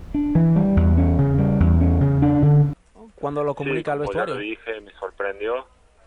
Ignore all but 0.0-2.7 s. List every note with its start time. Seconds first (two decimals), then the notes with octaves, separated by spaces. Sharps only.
0.14 D4
0.35 E3
0.56 G3
0.77 E2
0.97 C#4
1.18 C#3
1.38 G3
1.60 E2
1.81 C#4
2.01 C#3
2.22 D4
2.42 D3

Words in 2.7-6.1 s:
cuando lo comunica Sí, al como ya vestuario? lo dije, me sorprendió.